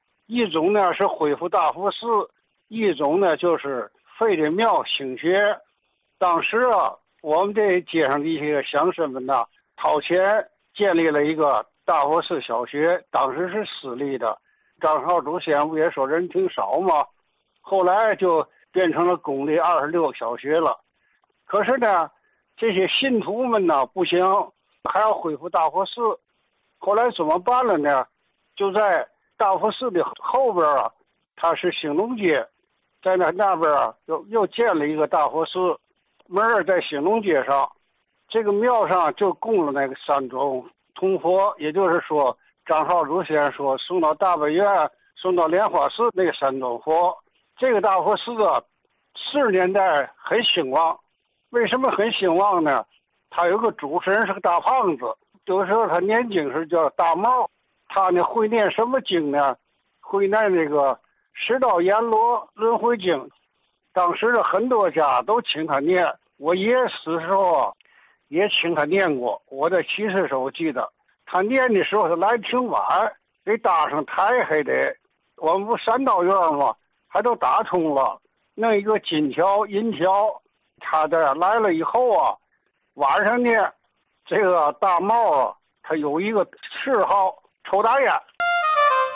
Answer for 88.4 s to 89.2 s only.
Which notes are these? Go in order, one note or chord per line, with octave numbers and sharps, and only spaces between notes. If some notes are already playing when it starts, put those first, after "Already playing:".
Already playing: F5
D#5
D5
C5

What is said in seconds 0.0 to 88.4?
一种呢是恢复大佛寺，一种呢就是废这庙兴学。当时啊，我们这街上的一些乡绅们呐，掏钱建立了一个。大佛寺小学当时是私立的，张绍祖先不也说人挺少吗？后来就变成了公立二十六小学了。可是呢，这些信徒们呢不行，还要恢复大佛寺。后来怎么办了呢？就在大佛寺的后边啊，它是兴隆街，在那那边啊又又建了一个大佛寺，门儿在兴隆街上，这个庙上就供了那个三种。铜佛，也就是说，张少祖先生说送到大本院、送到莲花寺那个山东佛，这个大佛寺啊，四十年代很兴旺。为什么很兴旺呢？他有个主持人是个大胖子，有的时候他念经时叫大帽，他呢会念什么经呢？会念那个《十道阎罗轮回经》，当时的很多家都请他念。我爷死时候。也请他念过，我在七岁时候记得，他念的时候他来挺晚，得搭上台还得，我们不三道院吗？还都打通了，弄一个金桥银桥，他的来了以后啊，晚上呢，这个大帽啊，他有一个嗜好抽大烟，